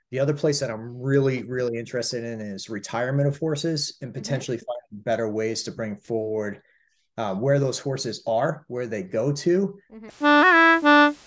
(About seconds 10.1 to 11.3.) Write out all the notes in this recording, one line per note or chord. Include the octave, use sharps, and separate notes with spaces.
D4
F#4
E4
D4